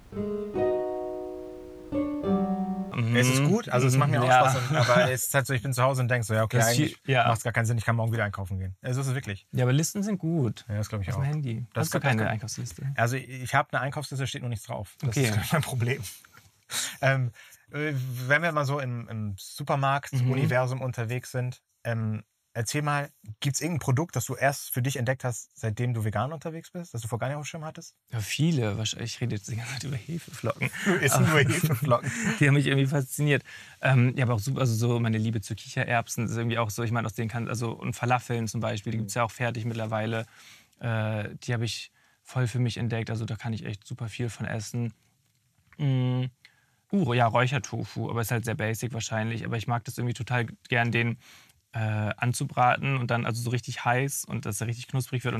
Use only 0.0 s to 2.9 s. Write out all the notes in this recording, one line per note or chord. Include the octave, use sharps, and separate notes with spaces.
G#3 A3
D#4 F#4 B4 D#5
D4 C#5
F#3 G3 D5